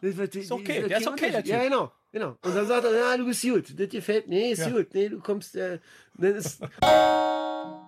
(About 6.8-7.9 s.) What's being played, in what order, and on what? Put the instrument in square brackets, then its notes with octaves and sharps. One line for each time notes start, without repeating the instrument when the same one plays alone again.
[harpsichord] C#4 D#4 [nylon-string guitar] F#5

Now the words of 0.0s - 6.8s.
Das wird- Ist okay, der ist okay, der. Ja, genau. Genau. Und dann sagt er, ja, du bist gut, das gefällt mir, nee, ist Ja. gut, nee, du kommst, äh, dann ist